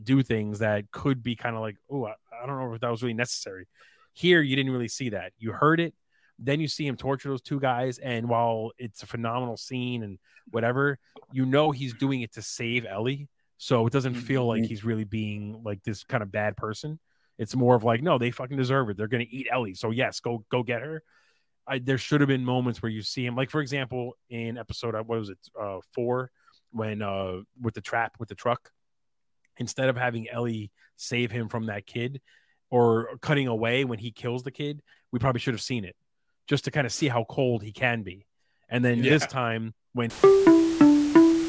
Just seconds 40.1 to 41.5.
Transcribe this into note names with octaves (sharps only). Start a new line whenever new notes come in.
G4
E4
D4
E4